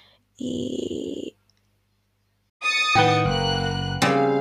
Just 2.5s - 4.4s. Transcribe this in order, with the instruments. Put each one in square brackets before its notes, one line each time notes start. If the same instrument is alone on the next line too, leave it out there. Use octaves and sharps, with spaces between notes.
[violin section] D#6 A6 C#7
[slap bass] A2 D#3 [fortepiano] B4 F#5 G5
[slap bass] F#1 [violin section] A#3 F#6
[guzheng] C#3 G3 C4 [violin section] F5